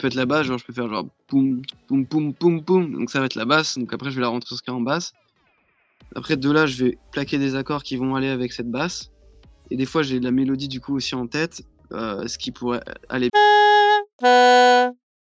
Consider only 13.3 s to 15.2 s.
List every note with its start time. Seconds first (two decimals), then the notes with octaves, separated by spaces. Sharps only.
13.35 G#4
14.23 B3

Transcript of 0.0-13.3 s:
peut être la basse, genre je peux faire genre poum poum poum poum poum. Donc ça va être la basse. Donc après je vais la rentrer en basse. Après, de là, je vais plaquer des accords qui vont aller avec cette basse. Et des fois, j'ai la mélodie du coup aussi en tête, euh, ce qui pourrait aller